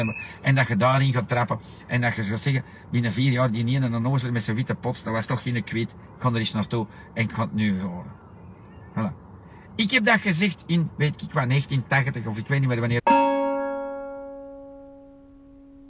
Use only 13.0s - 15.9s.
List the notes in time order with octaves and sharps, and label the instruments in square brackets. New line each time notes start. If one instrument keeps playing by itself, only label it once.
[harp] C#4 C#5 [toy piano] A#5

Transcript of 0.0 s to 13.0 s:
hebben. En dat je daarin gaat trappen. En dat je gaat zeggen, binnen vier jaar, die ene een ozel met zijn witte pot, dat was toch geen kwiet. Ik ga er eens naartoe en ik ga het nu horen. Voilà. Ik heb dat gezegd in, weet ik wat, 1980 of ik weet niet meer wanneer